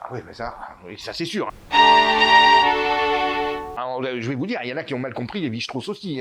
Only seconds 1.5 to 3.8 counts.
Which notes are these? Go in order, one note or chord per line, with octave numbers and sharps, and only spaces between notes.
A3 D4 G4 A#5
A#5
D4 F#4 A4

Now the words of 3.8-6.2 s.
hein. Je vais vous dire, il y en a qui ont mal compris les Strauss aussi.